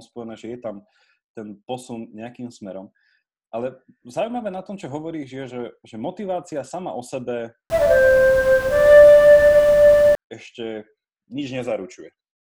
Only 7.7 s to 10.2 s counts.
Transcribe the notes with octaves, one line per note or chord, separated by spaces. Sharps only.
E5
D5
C5
D5
D5